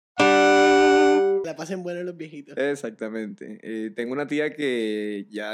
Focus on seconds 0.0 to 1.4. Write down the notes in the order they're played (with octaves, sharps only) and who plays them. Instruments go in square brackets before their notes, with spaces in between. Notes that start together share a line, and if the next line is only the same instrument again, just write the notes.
[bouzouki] G3 [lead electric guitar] D4 [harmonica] F#5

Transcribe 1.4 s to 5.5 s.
la pasen bueno los viejitos. Exactamente. Eh, tengo una tía que ya